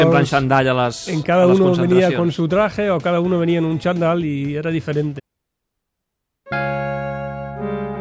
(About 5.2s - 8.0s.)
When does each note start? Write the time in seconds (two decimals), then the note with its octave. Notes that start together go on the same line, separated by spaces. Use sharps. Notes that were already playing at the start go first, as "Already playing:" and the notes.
6.51 C#2 C#5 F5 G#5
7.57 G3 G#3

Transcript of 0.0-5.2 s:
sempre en xandall a les, En cada a les uno venía con su traje o cada uno venía en un chándal y era diferente.